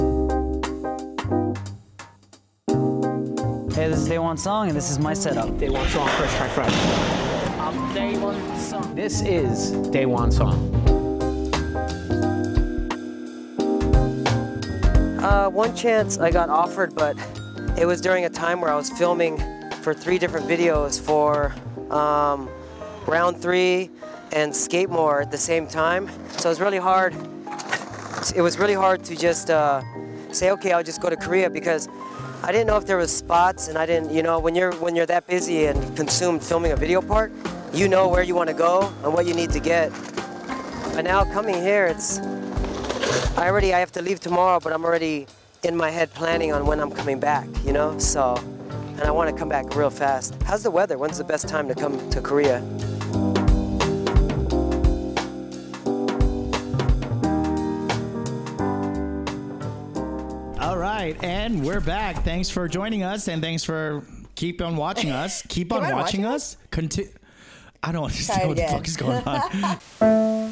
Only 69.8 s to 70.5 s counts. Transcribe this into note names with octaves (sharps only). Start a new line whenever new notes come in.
A3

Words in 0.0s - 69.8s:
This is Day One Song, and this is my setup. Day One Song, first try fresh. I'm Day One Song. This is Day One Song. Uh, one chance I got offered, but it was during a time where I was filming for three different videos for um, Round Three and Skate More at the same time. So it was really hard. It was really hard to just uh, say, okay, I'll just go to Korea because I didn't know if there was spots, and I didn't, you know, when you're when you're that busy and consumed filming a video part, you know where you want to go and what you need to get. But now coming here, it's I already I have to leave tomorrow, but I'm already in my head planning on when I'm coming back, you know? So, and I want to come back real fast. How's the weather? When's the best time to come to Korea? Right, and we're back. Thanks for joining us, and thanks for keep on watching us. Keep on watching watching us. Conti- I don't understand what the fuck is going on.